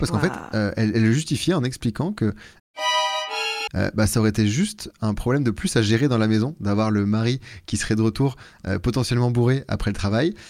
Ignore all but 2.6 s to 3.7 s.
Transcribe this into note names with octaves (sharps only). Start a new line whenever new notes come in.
D#5 G5 B5
A4 G#5 F6